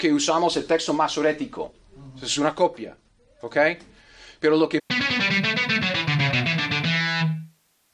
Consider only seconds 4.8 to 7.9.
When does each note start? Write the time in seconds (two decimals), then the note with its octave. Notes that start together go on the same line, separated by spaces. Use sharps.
4.91 B3
5.01 C#4
5.10 B3
5.20 G3
5.31 G3
5.44 A3
5.57 B3
5.69 A3
5.83 F#3
5.95 E3
6.08 D3
6.20 C#3
6.33 B2
6.47 E3
6.59 D3
6.72 D3
6.85 E3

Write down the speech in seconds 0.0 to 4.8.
que usamos el texto masorético. Es una copia. ¿Ok? Pero lo que